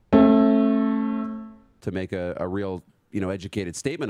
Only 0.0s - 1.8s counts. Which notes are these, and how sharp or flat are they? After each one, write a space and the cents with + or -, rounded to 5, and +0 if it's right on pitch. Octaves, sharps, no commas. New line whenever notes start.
A3 +0 C#4 -45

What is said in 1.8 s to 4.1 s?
to make a, a real, you know, educated statement